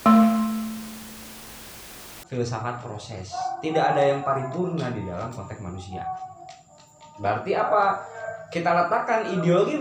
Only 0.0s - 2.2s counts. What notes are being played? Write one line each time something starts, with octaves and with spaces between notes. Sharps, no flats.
A3 C6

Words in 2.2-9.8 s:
filsafat proses. Tidak ada yang paripurna di dalam konteks manusia. Berarti apa kita letakkan ideologi